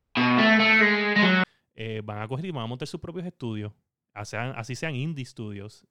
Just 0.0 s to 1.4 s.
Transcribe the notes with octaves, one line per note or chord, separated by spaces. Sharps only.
B2
A3
A3
G#3
G#3
F#3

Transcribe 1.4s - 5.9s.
eh, van a coger y van a montar sus propios estudios. sean- así sean indie studios.